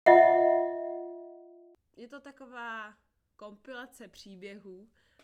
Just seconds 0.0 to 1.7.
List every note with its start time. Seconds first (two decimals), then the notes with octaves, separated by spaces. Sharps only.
0.06 F4 D#5 E5 F#5